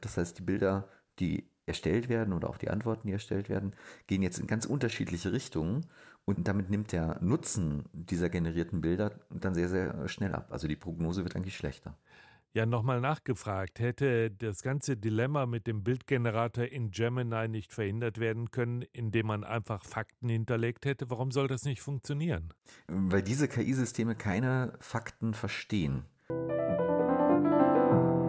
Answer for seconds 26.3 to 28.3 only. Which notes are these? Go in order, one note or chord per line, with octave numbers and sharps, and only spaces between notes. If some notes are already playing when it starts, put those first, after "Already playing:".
Already playing: E2 C3 E3 B4
D5
E5
F2 E3 D5
B4
D4
B3
C4
D4
G2 D3 F4
E4
D4
C4
B3
F2 C3 E3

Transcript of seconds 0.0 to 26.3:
Das heißt, die Bilder, die erstellt werden oder auch die Antworten, die erstellt werden, gehen jetzt in ganz unterschiedliche Richtungen und damit nimmt der Nutzen dieser generierten Bilder dann sehr, sehr schnell ab. Also die Prognose wird eigentlich schlechter. Ja, nochmal nachgefragt, hätte das ganze Dilemma mit dem Bildgenerator in Gemini nicht verhindert werden können, indem man einfach Fakten hinterlegt hätte? Warum soll das nicht funktionieren? Weil diese KI-Systeme keine Fakten verstehen,